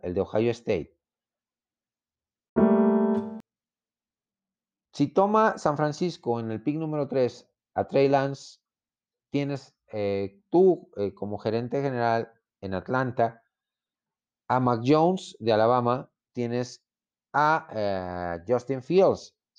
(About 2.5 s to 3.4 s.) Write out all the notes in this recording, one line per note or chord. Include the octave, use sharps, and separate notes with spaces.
G3 A3 A#3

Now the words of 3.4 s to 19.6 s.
Si toma San Francisco en el pick número 3 a Trey Lance, tienes eh, tú eh, como gerente general en Atlanta, a Mac Jones de Alabama, tienes a Justin Fields